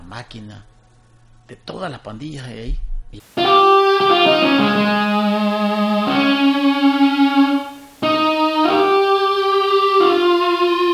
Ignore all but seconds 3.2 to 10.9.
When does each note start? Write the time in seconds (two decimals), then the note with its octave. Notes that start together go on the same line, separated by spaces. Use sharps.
3.38 F4
3.45 G4
4.01 G4
4.10 F4
4.26 D#4
4.42 C#4
4.59 G#3
4.76 G#3
6.07 C#4
8.03 D#4
8.64 F4
8.70 G4
10.00 F4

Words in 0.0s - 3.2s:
máquina, de todas las pandillas de ahí, y